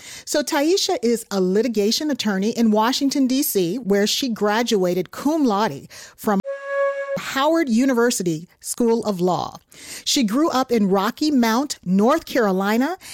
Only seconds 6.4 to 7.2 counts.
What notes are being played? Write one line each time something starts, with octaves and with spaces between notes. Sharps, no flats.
C#5